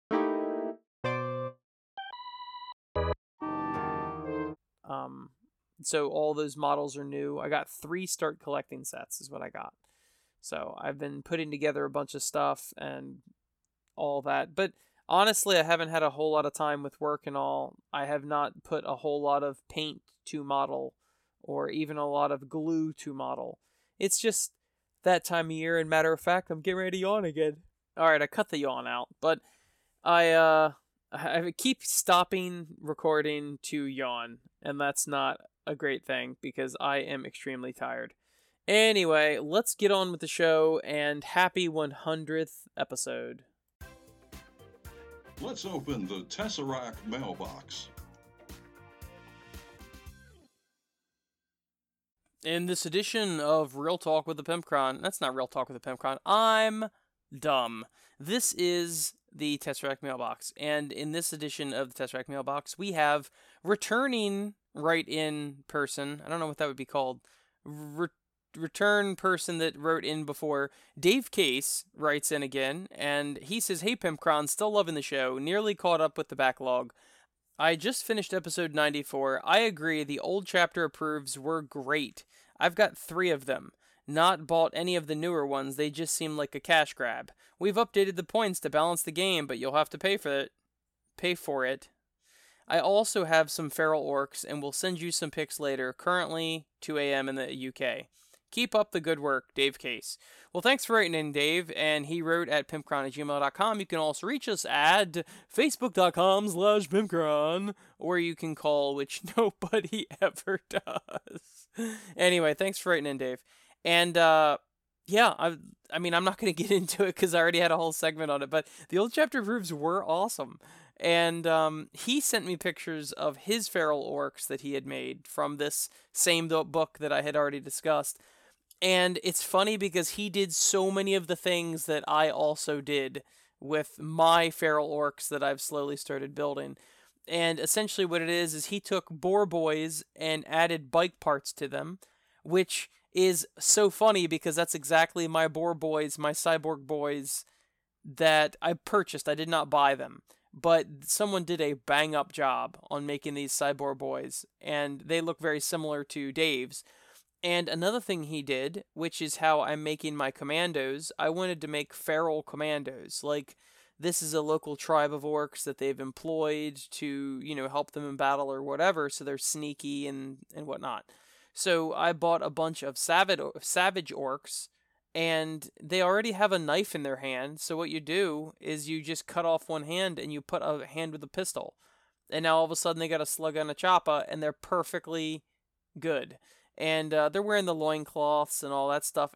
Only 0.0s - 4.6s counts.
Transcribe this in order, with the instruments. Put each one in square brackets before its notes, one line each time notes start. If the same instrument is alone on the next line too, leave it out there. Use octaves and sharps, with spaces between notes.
[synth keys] A3 A#3 D#4 E4 G4
B2 C5 D5 D6
[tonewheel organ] G5
B5
E2 G#4 B4 D5 D#5 B5
[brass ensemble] F#1 E3 A5 [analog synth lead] D#4 [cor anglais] G4
[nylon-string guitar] E2 D#3
[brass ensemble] A4 C5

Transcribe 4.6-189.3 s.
um, so all those models are new. I got three start collecting sets, is what I got. So I've been putting together a bunch of stuff and all that. But honestly, I haven't had a whole lot of time with work and all. I have not put a whole lot of paint to model or even a lot of glue to model. It's just that time of year, and matter of fact, I'm getting ready to yawn again. Alright, I cut the yawn out, but I uh I keep stopping recording to yawn, and that's not a great thing because I am extremely tired. Anyway, let's get on with the show and happy 100th episode. Let's open the Tesseract mailbox. In this edition of Real Talk with the Pimpcron, that's not Real Talk with the Pimpcron, I'm dumb. This is the Tesseract mailbox, and in this edition of the Tesseract mailbox, we have returning right in person. I don't know what that would be called. Re- return person that wrote in before, Dave Case writes in again, and he says, Hey Pimpcron, still loving the show, nearly caught up with the backlog. I just finished episode 94. I agree, the old chapter approves were great. I've got three of them. Not bought any of the newer ones, they just seem like a cash grab. We've updated the points to balance the game, but you'll have to pay for it. Pay for it. I also have some feral orcs and will send you some pics later, currently 2 a.m. in the UK. Keep up the good work, Dave Case. Well, thanks for writing in, Dave. And he wrote at pimpcron at gmail.com. You can also reach us at facebook.com slash pimpcron, or you can call, which nobody ever does. anyway, thanks for writing in, Dave. And, uh, yeah, I, I mean, I'm not going to get into it because I already had a whole segment on it, but the old chapter proofs were awesome. And um, he sent me pictures of his feral orcs that he had made from this same book that I had already discussed. And it's funny because he did so many of the things that I also did with my feral orcs that I've slowly started building. And essentially, what it is is he took boar boys and added bike parts to them, which is so funny because that's exactly my boar boys, my cyborg boys that I purchased. I did not buy them, but someone did a bang up job on making these cyborg boys, and they look very similar to Dave's. And another thing he did, which is how I'm making my commandos, I wanted to make feral commandos. Like, this is a local tribe of orcs that they've employed to, you know, help them in battle or whatever, so they're sneaky and, and whatnot. So I bought a bunch of savage, savage orcs, and they already have a knife in their hand, so what you do is you just cut off one hand and you put a hand with a pistol. And now all of a sudden they got a slugga and a choppa, and they're perfectly good and uh, they're wearing the loincloths and all that stuff.